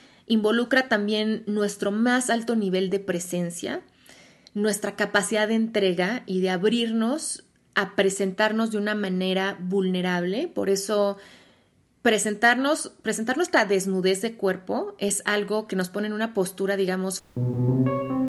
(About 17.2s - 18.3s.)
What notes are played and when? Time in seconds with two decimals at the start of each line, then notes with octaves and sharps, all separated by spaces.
17.37 B2
17.54 B2
17.68 C3
17.86 C#5
18.10 C4